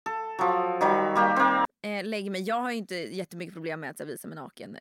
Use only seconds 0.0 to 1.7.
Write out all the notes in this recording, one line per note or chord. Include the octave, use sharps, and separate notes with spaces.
A4
F3 F#3
D#3 F#3 G3 B5
G3 A#3 G4
A#3 C4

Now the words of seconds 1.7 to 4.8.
eh, lägger mig. Jag har ju inte jättemycket problem med att här, visa mig naken.